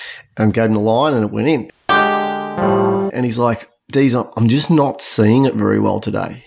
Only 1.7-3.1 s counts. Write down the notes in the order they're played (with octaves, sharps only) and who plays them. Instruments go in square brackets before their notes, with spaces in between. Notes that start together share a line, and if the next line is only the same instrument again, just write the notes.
[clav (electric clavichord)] D3 G#3 [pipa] G4
[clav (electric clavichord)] A2 F3 [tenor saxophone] G3